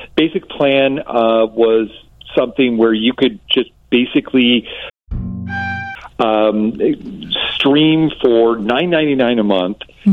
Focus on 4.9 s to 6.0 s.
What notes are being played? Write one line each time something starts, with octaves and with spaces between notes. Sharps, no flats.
F#2 A#2
G5